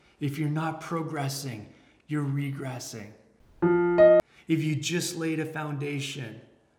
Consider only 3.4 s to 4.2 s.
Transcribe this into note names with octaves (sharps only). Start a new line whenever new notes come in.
F3
D#5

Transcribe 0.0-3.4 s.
If you're not progressing, you're regressing.